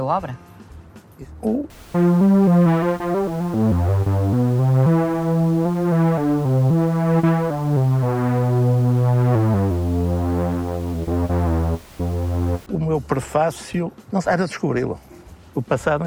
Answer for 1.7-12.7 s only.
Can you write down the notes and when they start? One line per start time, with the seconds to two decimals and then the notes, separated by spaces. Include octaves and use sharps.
1.94 F3
2.21 G3
2.47 F3
2.66 E3
2.82 F3
3.00 F3
3.14 G3
3.27 E3
3.40 F3
3.54 A2
3.71 F2
3.88 G2
4.06 G2
4.33 B2
4.59 C3
4.86 E3
5.65 F3
5.92 E3
6.17 D3
6.45 C3
6.70 E3
7.23 E3
7.50 D3
7.77 C3
8.03 B2
9.35 A2
9.54 G2
9.71 F2
10.94 E2
11.07 E2
11.11 F2
11.29 F2
11.47 E2
11.99 F2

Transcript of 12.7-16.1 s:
o meu prefácio não era descobri-lo. O passado não